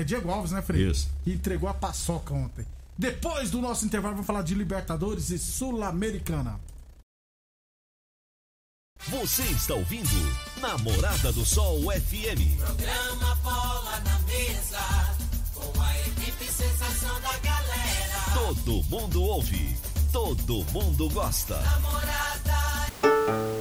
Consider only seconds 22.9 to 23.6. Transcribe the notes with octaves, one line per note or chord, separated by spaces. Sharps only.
D4 A4
A2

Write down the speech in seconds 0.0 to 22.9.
Diego Alves, né, Frei? Isso. Que entregou a paçoca ontem. Depois do nosso intervalo, vamos falar de Libertadores e Sul-Americana. Você está ouvindo Namorada do Sol FM. Programa Bola na Mesa, com a equipe sensação da galera. Todo mundo ouve, todo mundo gosta. Namorada